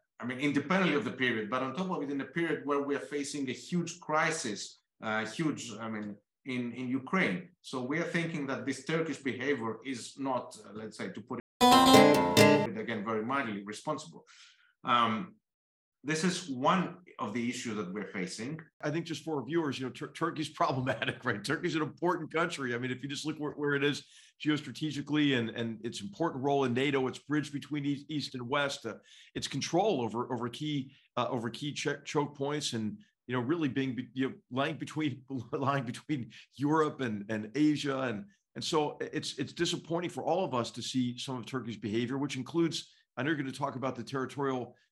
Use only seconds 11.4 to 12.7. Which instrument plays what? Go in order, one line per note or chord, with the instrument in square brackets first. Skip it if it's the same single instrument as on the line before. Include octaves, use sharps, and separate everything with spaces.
[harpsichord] B3
[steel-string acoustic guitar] F2 [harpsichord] C4
[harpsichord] C4
[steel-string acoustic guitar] D3 G#3 D4
F2
D3 G#3 D4